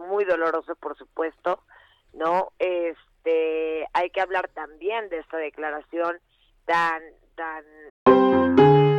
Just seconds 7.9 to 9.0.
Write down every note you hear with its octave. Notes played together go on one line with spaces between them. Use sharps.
G3 C4 C5
F2
D3 G#4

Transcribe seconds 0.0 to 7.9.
muy doloroso por supuesto no este hay que hablar también de esta declaración tan tan